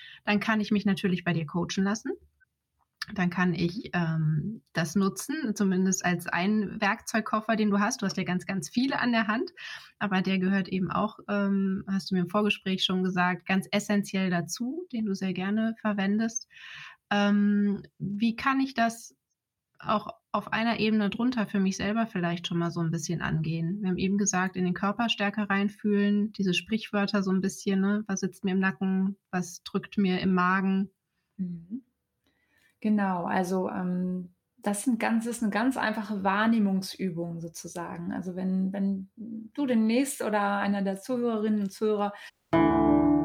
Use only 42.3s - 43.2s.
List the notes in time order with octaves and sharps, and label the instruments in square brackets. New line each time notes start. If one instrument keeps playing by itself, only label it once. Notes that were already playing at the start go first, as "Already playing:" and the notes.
[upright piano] D2 [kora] E3
[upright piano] D2
D4
D3